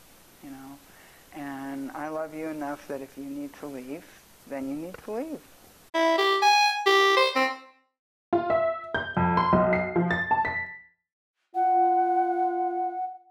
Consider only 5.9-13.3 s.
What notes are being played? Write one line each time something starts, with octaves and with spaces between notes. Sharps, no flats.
E4
G4
G#5
G4
C5
C4
F4
E5
G6
F2
C6
B1
C7
F3
A6
A5
B6
F4 F#5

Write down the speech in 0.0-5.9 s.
you know. And I love you enough that if you need to leave, then you need to leave.